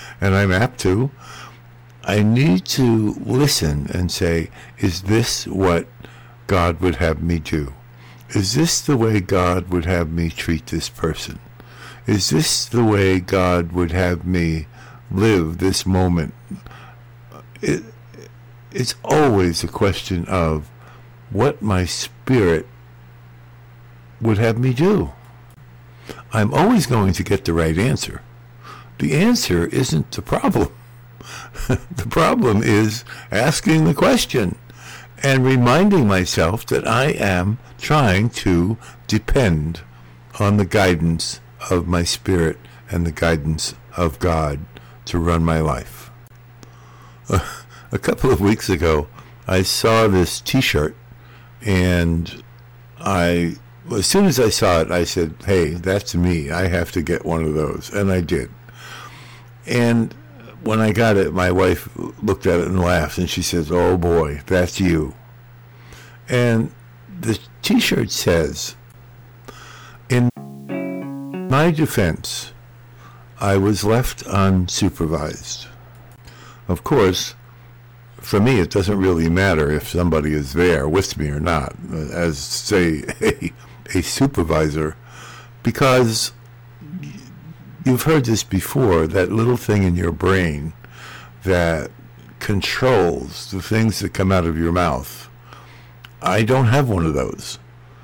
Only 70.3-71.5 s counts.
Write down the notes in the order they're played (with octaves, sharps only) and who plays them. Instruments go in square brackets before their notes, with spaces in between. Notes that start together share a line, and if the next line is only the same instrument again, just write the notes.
[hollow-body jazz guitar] C#2
C#3 F#3 C#4 E4
C#3
F#3